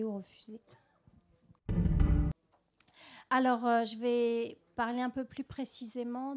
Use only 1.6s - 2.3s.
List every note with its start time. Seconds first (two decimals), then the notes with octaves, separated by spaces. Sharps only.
1.69 F3
1.85 D3
2.00 D3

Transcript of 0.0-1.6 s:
ou refusés.